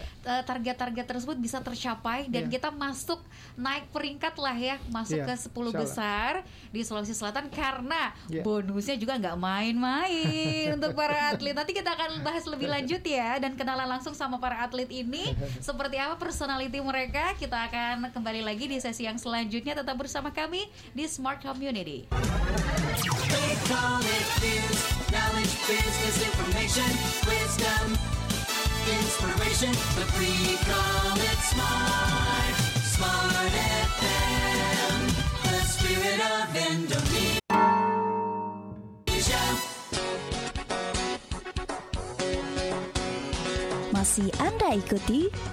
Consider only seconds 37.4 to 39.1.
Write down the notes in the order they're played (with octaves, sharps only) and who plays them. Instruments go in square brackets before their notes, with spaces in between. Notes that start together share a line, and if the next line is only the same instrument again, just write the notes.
[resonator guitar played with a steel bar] G#2 A5 [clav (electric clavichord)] G3 A3 [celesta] A4 A#5 E7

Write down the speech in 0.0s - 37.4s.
eh, target-target tersebut bisa tercapai dan Iya. kita masuk naik peringkat lah ya, masuk Iya, ke 10 insya Allah. besar di Sulawesi Selatan karena Iya. bonusnya juga nggak main-main untuk para atlet. Nanti kita akan bahas lebih lanjut ya dan kenalan langsung sama para atlet ini seperti apa personality mereka. Kita akan kembali lagi di sesi yang selanjutnya tetap bersama kami di Smart Community. They call it news, knowledge, business information, wisdom, inspiration. But we call it smart